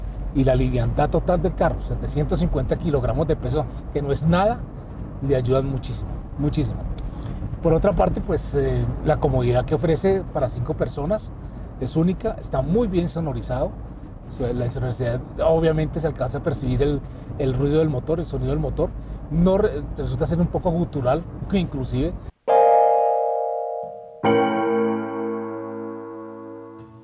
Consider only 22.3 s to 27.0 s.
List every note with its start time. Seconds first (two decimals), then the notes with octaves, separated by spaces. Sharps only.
22.48 A#4 C5 D5 D#5 F5 G#5
24.23 A2 C#4 A#4 G5 C#7 F#7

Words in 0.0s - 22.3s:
y la liviandad total del carro, 750 kilogramos de peso, que no es nada, le ayudan muchísimo muchísimo. Por otra parte, pues eh, la comodidad que ofrece para cinco personas es única, está muy bien sonorizado. La insonoridad, obviamente se alcanza a percibir el, el ruido del motor, el sonido del motor. No resulta ser un poco gutural, inclusive